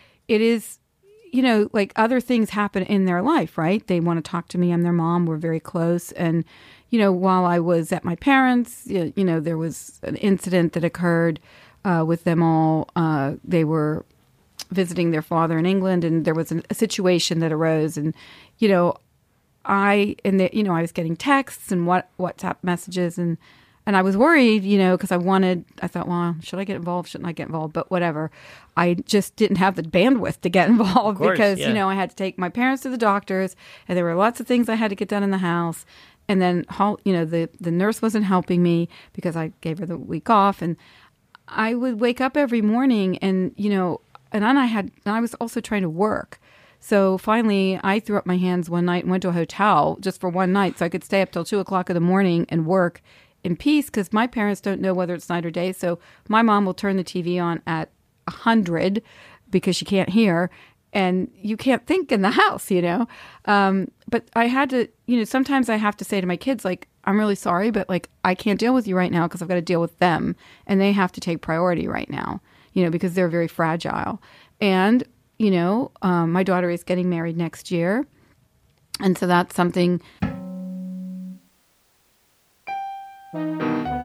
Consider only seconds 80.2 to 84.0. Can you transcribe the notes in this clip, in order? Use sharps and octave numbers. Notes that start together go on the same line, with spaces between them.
F#3 C4
G5 D7
E3 D#4
G2 B2 D#3
D2 B3 F#5